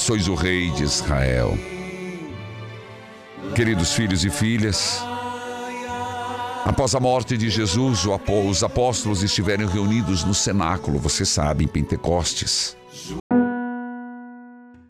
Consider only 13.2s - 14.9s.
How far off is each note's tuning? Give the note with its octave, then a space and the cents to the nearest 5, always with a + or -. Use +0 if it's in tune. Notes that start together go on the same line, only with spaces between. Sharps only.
B3 -25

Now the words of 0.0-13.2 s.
sois o Rei de Israel. Queridos filhos e filhas, após a morte de Jesus, os apóstolos estiveram reunidos no cenáculo, você sabe, em Pentecostes.